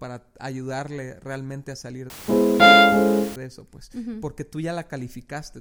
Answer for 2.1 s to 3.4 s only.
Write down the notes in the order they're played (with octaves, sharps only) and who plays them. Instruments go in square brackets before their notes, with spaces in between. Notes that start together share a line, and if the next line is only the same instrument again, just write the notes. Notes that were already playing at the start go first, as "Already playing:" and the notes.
[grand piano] G#3 B3 E4 G#4 C5
[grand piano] G#3 C#4 E4 A4 C5 [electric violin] F5
[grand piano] G#3 C#4 E4 A4 C5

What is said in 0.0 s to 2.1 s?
para ayudarle realmente a salir